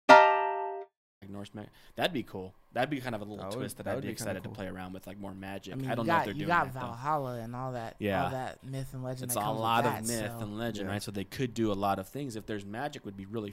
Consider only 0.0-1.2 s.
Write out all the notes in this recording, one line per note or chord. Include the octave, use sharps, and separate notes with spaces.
G4 D#5 F5 A5 A#5